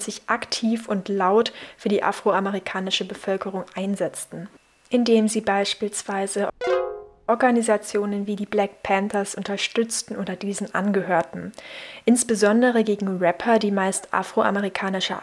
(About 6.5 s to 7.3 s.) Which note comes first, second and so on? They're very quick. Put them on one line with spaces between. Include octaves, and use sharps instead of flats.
B4 F5 F#4 C5 G#4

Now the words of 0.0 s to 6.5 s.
sich aktiv und laut für die afroamerikanische Bevölkerung einsetzten. Indem sie beispielsweise